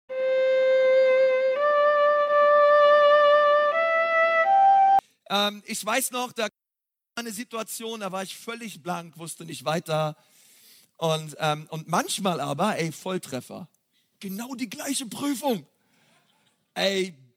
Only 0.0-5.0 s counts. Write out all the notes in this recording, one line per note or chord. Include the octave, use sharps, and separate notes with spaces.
C5
D5
D5
E5
G5